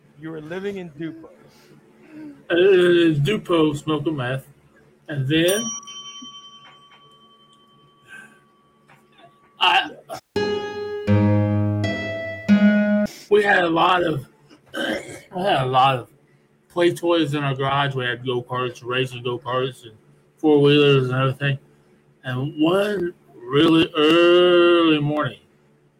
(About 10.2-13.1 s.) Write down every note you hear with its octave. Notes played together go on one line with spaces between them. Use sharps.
G#4
G#2
E5
G#3